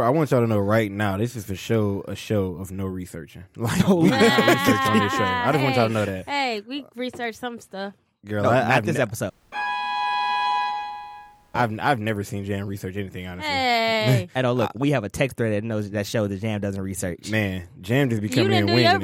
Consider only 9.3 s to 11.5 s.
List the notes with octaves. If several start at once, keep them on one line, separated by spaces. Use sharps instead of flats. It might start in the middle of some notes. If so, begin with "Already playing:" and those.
G#5 B5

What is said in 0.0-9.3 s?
I want y'all to know right now. This is for show a show of no researching. Like oh, we did not research on this show. I just want y'all to know that, Hey, we researched some stuff. girl. No, I, not I've this ne- episode.